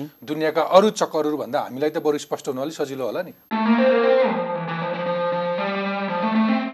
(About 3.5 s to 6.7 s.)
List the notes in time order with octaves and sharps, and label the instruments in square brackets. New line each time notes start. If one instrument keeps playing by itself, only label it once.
[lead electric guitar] A3
A#3
C4
A#3
C4
F3
E3
E3
F3
F3
F3
F3
G3
F3
A3
A3
C4